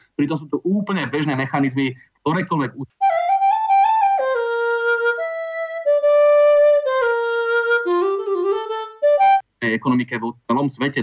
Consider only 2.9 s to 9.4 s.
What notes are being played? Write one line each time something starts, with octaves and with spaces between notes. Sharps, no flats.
G5
E5
F5
G5
G5
A5
G5
A5
G5
C5
A#4
E5
D5
D5
C5
A#4
F4
G4
A4
G4
F4
G4
A4
A4
D5
G5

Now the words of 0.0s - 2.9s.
Pritom sú to úplne bežné mechanizmy v ktorejkoľvek